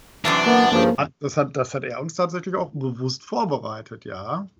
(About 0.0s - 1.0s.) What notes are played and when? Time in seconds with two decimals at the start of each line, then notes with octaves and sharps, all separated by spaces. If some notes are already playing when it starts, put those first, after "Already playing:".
0.25 F#2 C3 E3 D4
0.46 A#3 B3
0.72 G2 C#3 F3 A#3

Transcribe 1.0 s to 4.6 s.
Hat, das, hat, das hat er uns tatsächlich auch bewusst vorbereitet, ja.